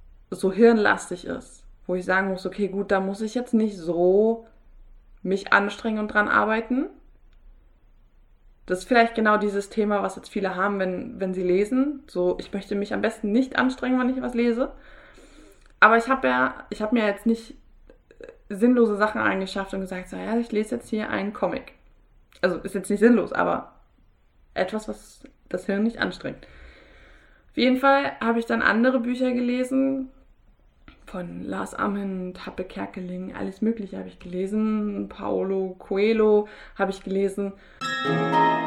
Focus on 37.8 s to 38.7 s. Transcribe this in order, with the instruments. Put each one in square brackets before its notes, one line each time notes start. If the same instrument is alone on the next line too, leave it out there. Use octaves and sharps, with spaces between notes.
[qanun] C4 [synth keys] E6 G#6 A#6
[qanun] E3 A#3 [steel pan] C#4 G#4
[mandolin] F4 D#5 A#5